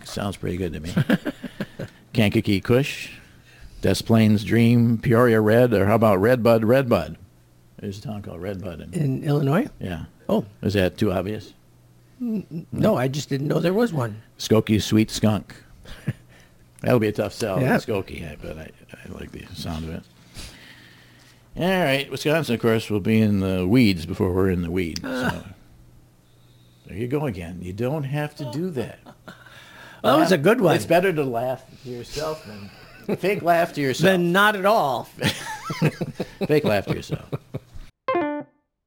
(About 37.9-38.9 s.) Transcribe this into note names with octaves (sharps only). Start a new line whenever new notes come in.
C5
F4
D4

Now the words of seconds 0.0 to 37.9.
Sounds pretty good to me. Kankakee Kush, Des Plaines Dream, Peoria Red, or how about Red Bud, Red Bud? There's a town called Red Bud. In, In Illinois? yeah. Oh, Is that too obvious? no, I just didn't know there was one. Skokie Sweet Skunk. That'll be a tough sell, Yeah. Skokie, but I, I like the sound of it. All right, Wisconsin, of course, will be in the weeds before we're in the weeds. So. Ah. There you go again. You don't have to do that. That was a good one. It's better to laugh to yourself than fake laugh to yourself. Then not at all. Fake laugh to yourself.